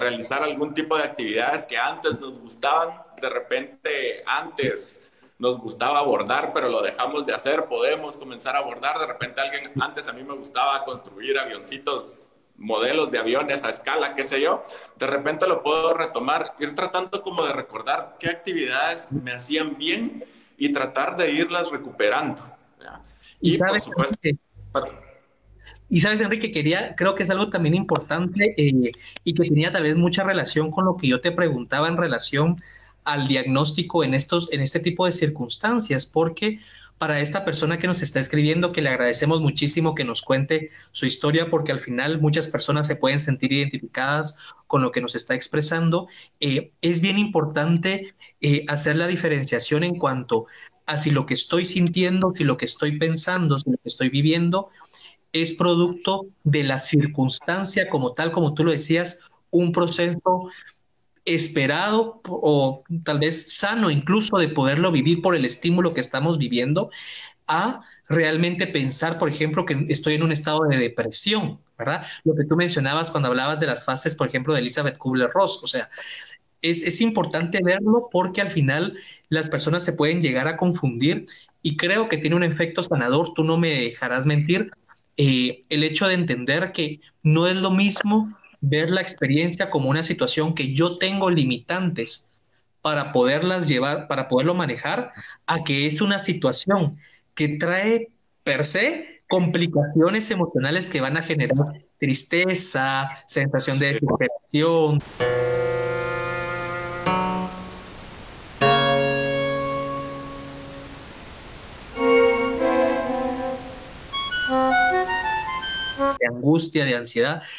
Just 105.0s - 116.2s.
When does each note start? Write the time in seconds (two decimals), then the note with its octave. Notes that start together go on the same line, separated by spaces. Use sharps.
105.20 B2 F3
107.06 D3 F#3
108.62 C#3 A#3 C#5
111.97 A#3 C4 A#4 C#6 F6 C#7
112.58 B3 C#4 E4 C5
113.02 B3 C4
114.13 C#6
114.31 F#6
114.49 C4
114.71 F#5
114.92 F#4
115.08 A#5
115.24 A5
115.47 C6
115.62 G6
115.98 C#4